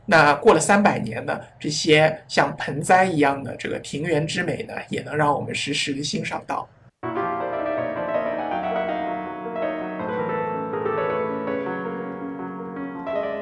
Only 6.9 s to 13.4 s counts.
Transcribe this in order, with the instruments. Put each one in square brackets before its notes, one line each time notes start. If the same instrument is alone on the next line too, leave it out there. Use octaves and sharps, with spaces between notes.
[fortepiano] A#2 E4 F#4
F4 G4
F3
A#3 C5 D5
D5 E5
D#4
D5 E5
A#2 C#5 D#5
F3 C5 D5
E5
A#3 C#5 D#5
D5 E5
D#4
F#5 G#5
F#3 F5 G5
E5 F#5
A#3
E5 F#5
D#4 D#5 F5
F#3
F#3
A#3
E5
D#4 C#5 D#5
F#3
A2 C5
B4
E3 A#4
A4 B4
A3
C#4
A2 G#4 A#4
G4 A4
E3
B4 C#5
A3 B4 C#5
C#4
C#3 B4 C#5
F#3
A#3
C#4
C#3
F#3
A#3
C#4
F3
E5
G#3 D#5
D5